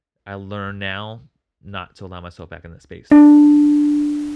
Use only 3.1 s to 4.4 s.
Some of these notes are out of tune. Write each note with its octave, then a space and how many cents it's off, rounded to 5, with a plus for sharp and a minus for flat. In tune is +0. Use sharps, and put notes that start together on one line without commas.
D4 +5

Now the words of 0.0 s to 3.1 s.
I learn now not to allow myself back in that space.